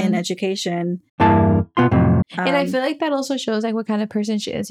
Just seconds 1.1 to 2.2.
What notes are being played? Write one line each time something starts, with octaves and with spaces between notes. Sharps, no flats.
E2 G2 A#3 E4 A5
B2 B3 F4 C6
F2 A2 C3 F#3